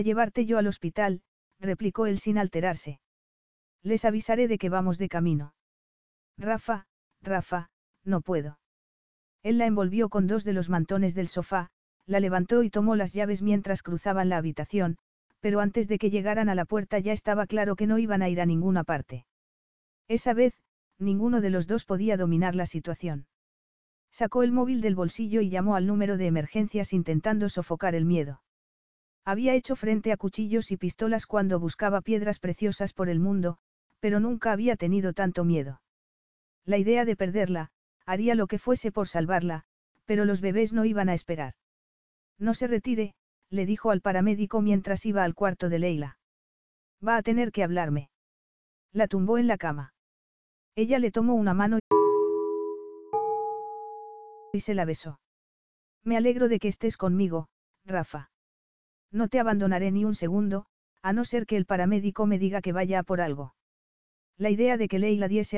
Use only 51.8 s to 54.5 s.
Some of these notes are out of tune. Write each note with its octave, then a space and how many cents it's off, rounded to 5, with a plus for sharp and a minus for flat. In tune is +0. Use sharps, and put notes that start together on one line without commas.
E4 +0 G#4 +0 B5 +0
A4 +0 G#5 +0